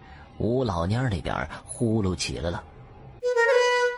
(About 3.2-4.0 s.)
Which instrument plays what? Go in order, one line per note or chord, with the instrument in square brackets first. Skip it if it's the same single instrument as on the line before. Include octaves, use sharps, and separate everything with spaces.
[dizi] B4
A#4
C#5
B4